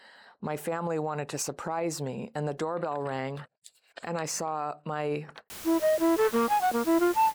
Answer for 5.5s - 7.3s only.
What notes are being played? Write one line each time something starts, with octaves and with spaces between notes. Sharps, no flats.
E4
D#5
E4
A4
A#3
G#5
F#5
A#3
E4
F4
A5